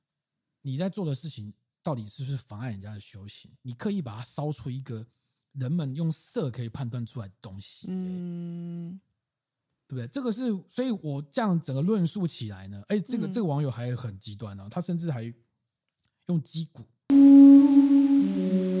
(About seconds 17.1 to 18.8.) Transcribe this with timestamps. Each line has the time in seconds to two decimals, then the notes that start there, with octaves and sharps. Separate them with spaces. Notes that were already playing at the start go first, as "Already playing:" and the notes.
Already playing: C#4
17.59 D4
17.70 C#4
17.87 C#4
18.03 C#4
18.20 G3
18.37 F#3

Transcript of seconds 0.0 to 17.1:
你在做的事情到底是不是妨碍人家的修行？你刻意把它烧出一个。人们用色可以判断出来的东西，嗯，对不对？这个是，所以我这样整个论述起来呢，哎，这个、嗯、这个网友还很极端哦，他甚至还用鸡骨、